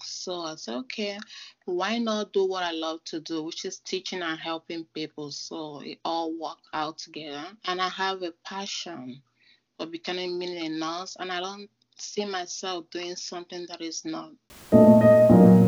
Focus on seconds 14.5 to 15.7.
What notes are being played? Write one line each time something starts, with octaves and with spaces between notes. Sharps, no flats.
A#2 A3 D#5
D#5
A#2 F#3 A#3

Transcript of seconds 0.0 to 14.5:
So I said, okay, why not do what I love to do, which is teaching and helping people. So it all worked out together. And I have a passion for becoming a nurse and I don't see myself doing something that is not